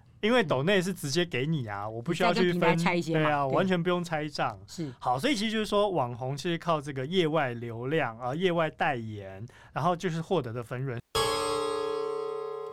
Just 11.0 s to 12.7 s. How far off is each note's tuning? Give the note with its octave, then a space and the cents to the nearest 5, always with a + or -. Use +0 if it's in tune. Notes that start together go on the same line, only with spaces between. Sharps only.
D3 +25 G#4 +0 C#5 +0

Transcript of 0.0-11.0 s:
因为抖内是直接给你啊，我不需要去分拆一些，对啊，完全不用拆账。是好，所以其实就是说，网红其实靠这个业外流量啊、业外代言，然后就是获得的分润。